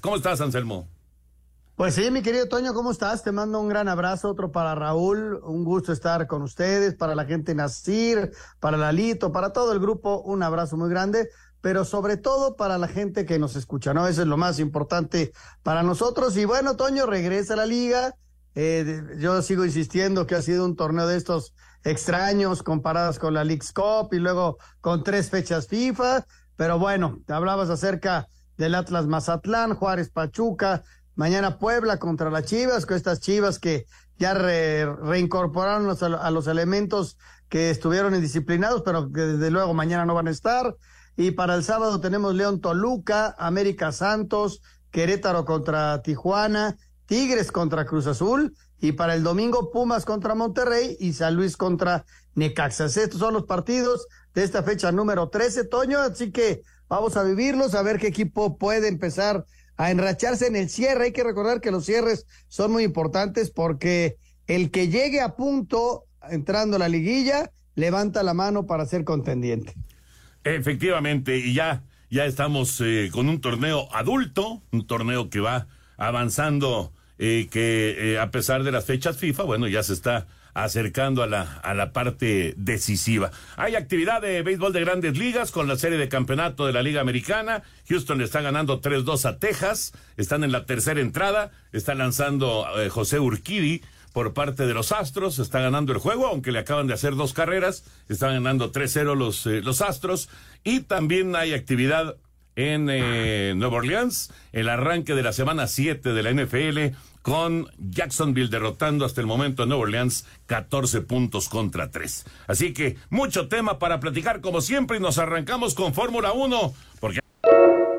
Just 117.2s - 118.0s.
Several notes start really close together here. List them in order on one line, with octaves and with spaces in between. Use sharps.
E5 A#4 C#5 F4